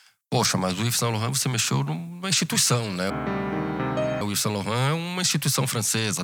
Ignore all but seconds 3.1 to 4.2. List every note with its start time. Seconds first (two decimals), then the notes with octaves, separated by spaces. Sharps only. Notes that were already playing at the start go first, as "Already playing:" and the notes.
Already playing: D2 C3 D#3 D#5
3.27 G3
3.53 D#3
3.80 C3
3.97 D#5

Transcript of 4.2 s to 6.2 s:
O Yves Saint Laurent é uma instituição francesa.